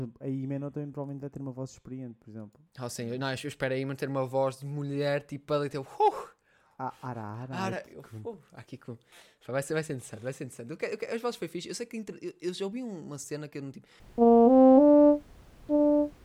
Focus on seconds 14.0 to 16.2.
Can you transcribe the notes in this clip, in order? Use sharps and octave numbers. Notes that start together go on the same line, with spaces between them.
A#3
C4
D4
D4